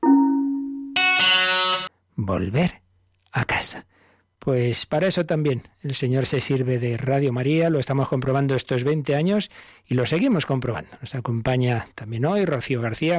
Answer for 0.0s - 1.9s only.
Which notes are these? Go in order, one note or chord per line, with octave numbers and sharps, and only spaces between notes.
C#4 E4
F#4
F#3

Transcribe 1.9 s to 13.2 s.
Volver a casa. Pues para eso también el Señor se sirve de Radio María, lo estamos comprobando estos 20 años y lo seguimos comprobando. Nos acompaña también hoy Rocío García.